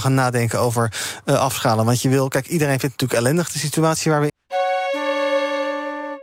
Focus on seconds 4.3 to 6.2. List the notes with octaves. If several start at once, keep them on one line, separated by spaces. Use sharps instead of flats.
C#5 F#5
D4